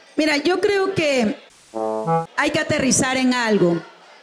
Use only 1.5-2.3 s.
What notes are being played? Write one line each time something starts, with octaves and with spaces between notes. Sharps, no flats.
A2
E3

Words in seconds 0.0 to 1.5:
Mira, yo creo que